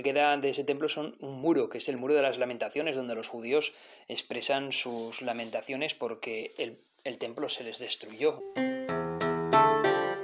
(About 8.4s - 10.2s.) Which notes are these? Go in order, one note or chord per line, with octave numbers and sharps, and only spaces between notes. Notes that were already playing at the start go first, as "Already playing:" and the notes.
Already playing: G4
C4
E2
E2
D3 A3 A4
F3 G3 G4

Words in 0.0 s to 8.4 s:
queda de ese templo son un muro, que es el muro de las lamentaciones, donde los judíos expresan sus lamentaciones porque el, el templo se les destruyó,